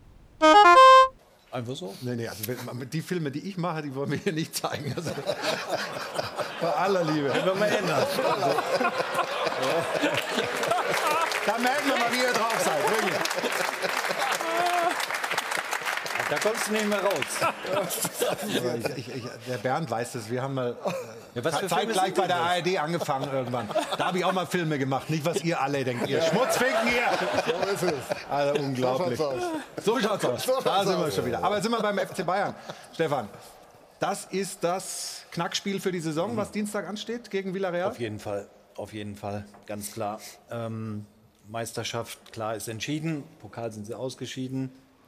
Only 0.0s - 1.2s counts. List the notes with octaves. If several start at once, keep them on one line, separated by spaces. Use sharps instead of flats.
D#4
G#4
F4
C5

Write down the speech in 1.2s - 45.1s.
Einfach so? Nee, nee, also wenn, die Filme, die ich mache, die wollen wir hier nicht zeigen. Also, bei aller Liebe. Können wir mal ändern. Also, da merken wir mal, wie ihr drauf seid. Wirklich. Da kommst du nicht mehr raus. ich, ich, ich, der Bernd weiß das. Wir haben mal Ja, was für zeitgleich bei der ARD angefangen irgendwann. Da habe ich auch mal Filme gemacht. Nicht, was ihr alle denkt. Ihr Schmutzfinken hier. So ist es. Also unglaublich. So schaut's aus. So schaut's aus. So schaut's Da sind wir schon wieder. Aber jetzt sind wir beim FC Bayern. Stefan, das ist das Knackspiel für die Saison, was Dienstag ansteht gegen Villarreal? Auf jeden Fall, auf jeden Fall, ganz klar. Ähm, Meisterschaft, klar, ist entschieden. Pokal sind sie ausgeschieden.